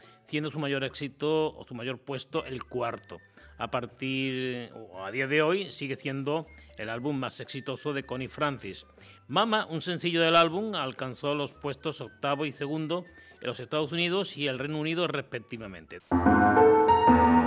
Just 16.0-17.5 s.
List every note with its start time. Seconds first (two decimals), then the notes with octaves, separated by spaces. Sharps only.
16.11 F2
16.26 G#2
16.56 A4
16.88 A#5
17.07 E2